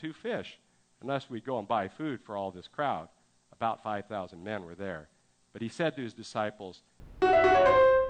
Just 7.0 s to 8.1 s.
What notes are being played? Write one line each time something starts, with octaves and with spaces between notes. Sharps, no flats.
F#4
E5
F#4
C#5
C5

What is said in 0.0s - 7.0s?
two fish, unless we go and buy food for all this crowd. About 5,000 men were there. But he said to his disciples,